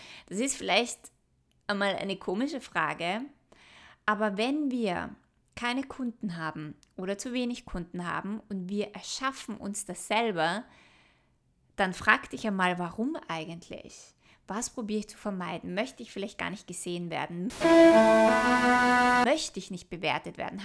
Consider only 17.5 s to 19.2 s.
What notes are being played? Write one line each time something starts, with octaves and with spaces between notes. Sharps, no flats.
E4
A3
B3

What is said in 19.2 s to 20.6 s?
Möchte ich nicht bewertet werden?